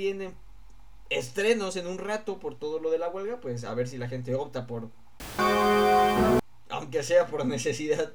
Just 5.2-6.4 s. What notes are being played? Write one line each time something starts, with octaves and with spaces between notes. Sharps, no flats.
G#3 F#4 C5 D6 G6 D7
C2 B2 A3